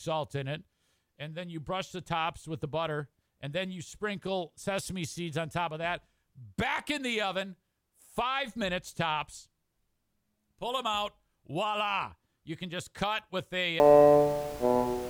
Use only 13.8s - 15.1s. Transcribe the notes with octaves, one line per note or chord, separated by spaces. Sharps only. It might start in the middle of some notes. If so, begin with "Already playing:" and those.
Already playing: D3
B2